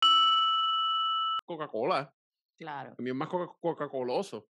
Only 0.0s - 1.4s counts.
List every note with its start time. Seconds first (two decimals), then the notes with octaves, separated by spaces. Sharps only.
0.02 E6 F#7